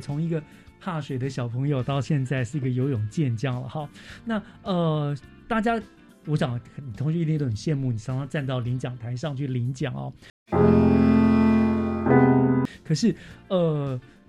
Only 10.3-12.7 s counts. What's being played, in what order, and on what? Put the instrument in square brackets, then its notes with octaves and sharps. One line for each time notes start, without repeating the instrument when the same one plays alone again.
[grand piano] F2 C3 G#3 [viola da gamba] A3
[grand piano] C3 G#3 B3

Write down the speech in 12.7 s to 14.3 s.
可是呃，